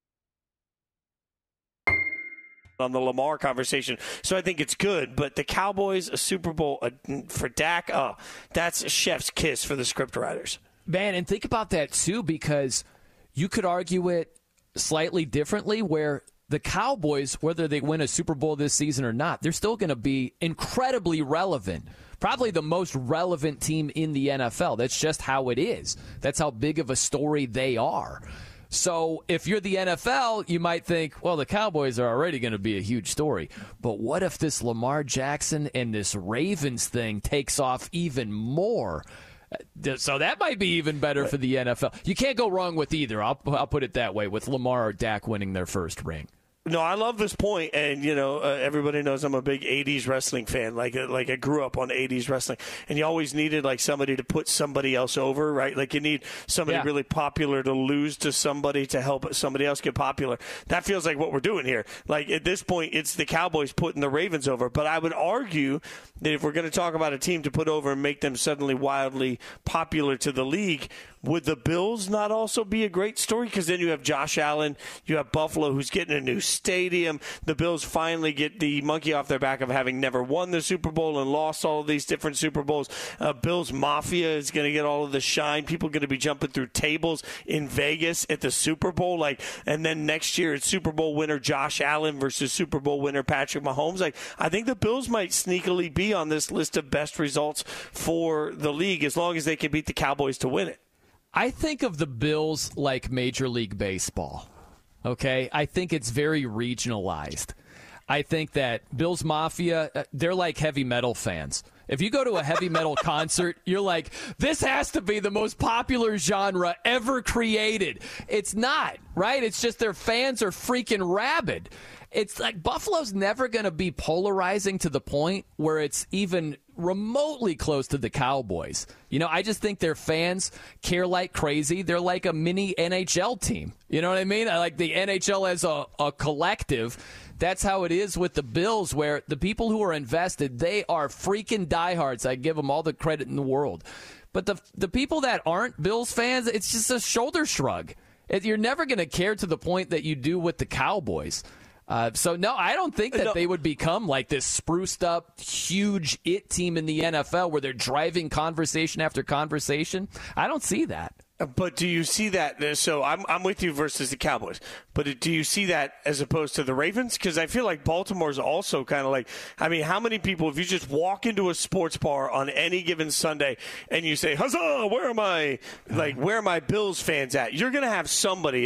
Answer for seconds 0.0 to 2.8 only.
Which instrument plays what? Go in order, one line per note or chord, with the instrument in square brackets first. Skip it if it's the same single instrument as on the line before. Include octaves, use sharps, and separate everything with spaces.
[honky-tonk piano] C7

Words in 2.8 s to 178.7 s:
on the Lamar conversation. So I think it's good. But the Cowboys, a Super Bowl for Dak, oh, that's a chef's kiss for the script writers. Man, and think about that too, because you could argue it slightly differently where the Cowboys, whether they win a Super Bowl this season or not, they're still going to be incredibly relevant. Probably the most relevant team in the NFL. That's just how it is. That's how big of a story they are. So if you're the NFL, you might think, well, the Cowboys are already going to be a huge story. But what if this Lamar Jackson and this Ravens thing takes off even more? Uh, So that might be even better for the NFL. You can't go wrong with either. I'll, I'll put it that way with Lamar or Dak winning their first ring. No, I love this point, and you know, uh, everybody knows I'm a big '80s wrestling fan. Like, uh, like I grew up on '80s wrestling, and you always needed like somebody to put somebody else over, right? Like you need somebody Yeah. really popular to lose to somebody to help somebody else get popular. That feels like what we're doing here. Like at this point, it's the Cowboys putting the Ravens over. But I would argue that if we're going to talk about a team to put over and make them suddenly wildly popular to the league, would the Bills not also be a great story? Because then you have Josh Allen, you have Buffalo, who's getting a new stadium. The Bills finally get the monkey off their back of having never won the Super Bowl and lost all of these different Super Bowls. Uh, Bills Mafia is going to get all of the shine. People are going to be jumping through tables in Vegas at the Super Bowl. Like, and then next year it's Super Bowl winner Josh Allen versus Super Bowl winner Patrick Mahomes. Like, I think the Bills might sneakily be on this list of best results for the league as long as they can beat the Cowboys to win it. I think of the Bills like Major League Baseball. Okay? I think it's very regionalized. I think that Bills Mafia, uh, they're like heavy metal fans. If you go to a heavy metal concert, you're like, this has to be the most popular genre ever created. It's not, right? It's just their fans are freaking rabid. It's like Buffalo's never going to be polarizing to the point where it's even remotely close to the Cowboys. You know, I just think their fans care like crazy. They're like a mini NHL team. You know what I mean? I like the NHL as a, a collective. That's how it is with the Bills, where the people who are invested, they are freaking diehards. I give them all the credit in the world. But the the people that aren't Bills fans, it's just a shoulder shrug. You're never going to care to the point that you do with the Cowboys. Uh, so no, I don't think that No. they would become like this spruced up, huge it team in the NFL where they're driving conversation after conversation. I don't see that. But do you see that? So I'm I'm with you versus the Cowboys. But do you see that as opposed to the Ravens? Because I feel like Baltimore's also kind of like. I mean, how many people, if you just walk into a sports bar on any given Sunday and you say, "Huzzah! Where are my like where are my Bills fans at?" You're going to have somebody